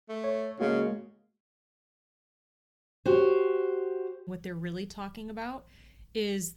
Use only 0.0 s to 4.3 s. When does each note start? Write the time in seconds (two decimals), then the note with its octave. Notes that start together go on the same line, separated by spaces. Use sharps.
0.09 A3
0.24 C#5
0.60 C#3 G#3 A#3 F#4
3.05 F#4 G4 C5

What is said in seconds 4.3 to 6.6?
what they're really talking about is